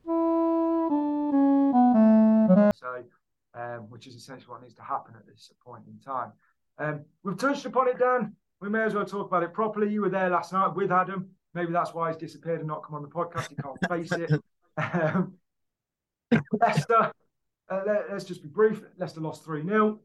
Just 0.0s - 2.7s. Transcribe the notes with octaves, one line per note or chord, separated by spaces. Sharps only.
E4
D4
C#4
B3
A3
F#3
G#3